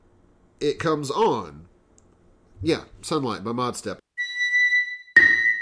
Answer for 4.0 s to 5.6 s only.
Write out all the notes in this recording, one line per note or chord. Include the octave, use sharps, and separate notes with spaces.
B6
A#6 B6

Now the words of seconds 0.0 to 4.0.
it comes on, yeah, "Sunlight" by Modestep.